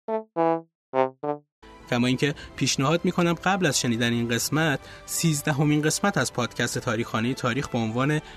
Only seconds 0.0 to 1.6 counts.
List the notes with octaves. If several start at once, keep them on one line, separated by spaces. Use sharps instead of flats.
A3
E3
C3
D3